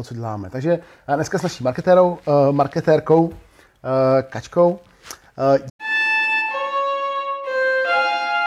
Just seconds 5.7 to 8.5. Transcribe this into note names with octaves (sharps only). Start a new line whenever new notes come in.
A5
C#5
C5
F5 G#5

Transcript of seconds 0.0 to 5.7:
co děláme. Takže dneska s naší marketérou, a, marketérkou a, Kačkou. Uh,